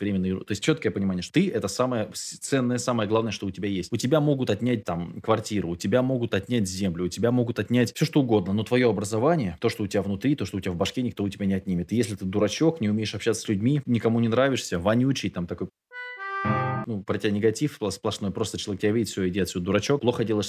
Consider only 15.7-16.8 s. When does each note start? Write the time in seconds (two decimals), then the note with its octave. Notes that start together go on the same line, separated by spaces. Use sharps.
15.93 B4
16.19 G4
16.45 G#2 C3 F3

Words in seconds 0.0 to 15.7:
время на ерунду. То есть четкое понимание, что ты это самое ценное, самое главное, что у тебя есть. У тебя могут отнять там квартиру, у тебя могут отнять землю, у тебя могут отнять все что угодно, но твое образование, то, что у тебя внутри, то, что у тебя в башке, никто у тебя не отнимет. И если ты дурачок, не умеешь общаться с людьми, никому не нравишься, вонючий, там такой,